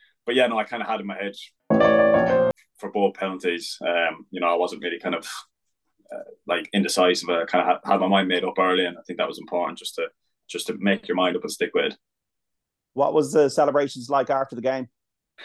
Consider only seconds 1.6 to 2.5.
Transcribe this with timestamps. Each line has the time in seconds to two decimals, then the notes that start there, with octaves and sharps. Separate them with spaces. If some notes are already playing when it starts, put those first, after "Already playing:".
1.70 A1 A2 E3 C#5
1.80 D5
1.85 C#5
1.99 D5
2.14 A#1 A#2 C#5
2.30 C5